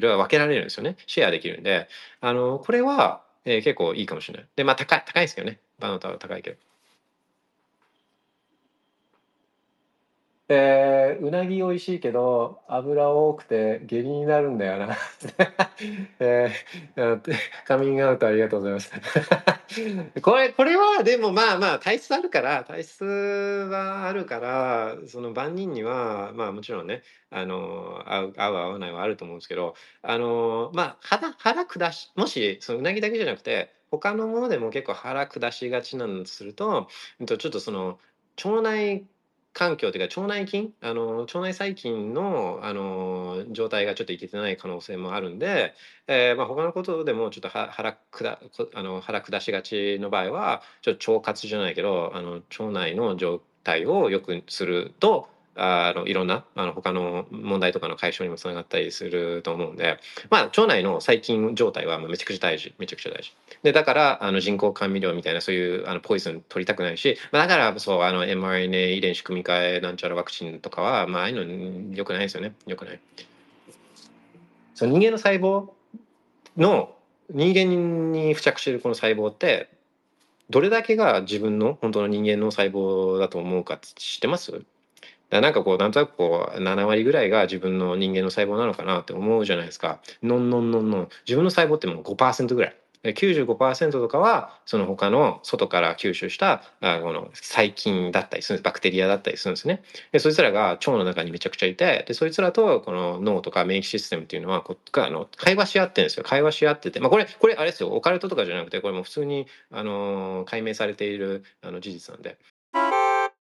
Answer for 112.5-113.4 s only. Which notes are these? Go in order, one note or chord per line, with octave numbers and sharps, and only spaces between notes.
C#4 E4 F4 B5
G4 A4 C5 G5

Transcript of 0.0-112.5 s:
両方分けられるんですよね。シェアできるんで。あのこれは、えー、結構いいかもしれない。でまあ高い高いですけどね。バナナは高いけど。えー、うなぎ美味しいけど油多くて下痢になるんだよな。えー、カミングアウトありがとうございます。これこれはでもまあまあ体質あるから体質はあるからその万人にはまあもちろんねあの合う合う合わないはあると思うんですけどあのまあ腹腹下しもしそのうなぎだけじゃなくて他のものでも結構腹下しがちなんするとちょっとその腸内環境というか腸内菌あの腸内細菌のあの状態がちょっといけてない可能性もあるんで、えーまあ、他のことでもちょっと腹下あの腹下しがちの場合はちょっと腸活じゃないけどあの腸内の状態を良くするとあのいろんなあの他の問題とかの解消にもつながったりすると思うんで、まあ、腸内の細菌状態はめちゃくちゃ大事。めちゃくちゃ大事。でだからあの人工甘味料みたいなそういうあのポイズン取りたくないし、まあ、だからそうあの mRNA 遺伝子組み換えなんちゃらワクチンとかは、まああいうのよくないですよね。よくない。そう人間の細胞の人間に付着してるこの細胞ってどれだけが自分の本当の人間の細胞だと思うか知ってます？なんかこうなんとなくこう7割ぐらいが自分の人間の細胞なのかなって思うじゃないですか。のんのんのんのん自分の細胞ってもう5%ぐらい。95%とかはその他の外から吸収したあこの細菌だったりするんです。バクテリアだったりするんですね。でそいつらが腸の中にめちゃくちゃいてでそいつらとこの脳とか免疫システムっていうのはこあの会話し合ってるんですよ。会話し合ってて、まあ、これこれあれですよ。オカルトとかじゃなくてこれも普通にあの解明されているあの事実なんで。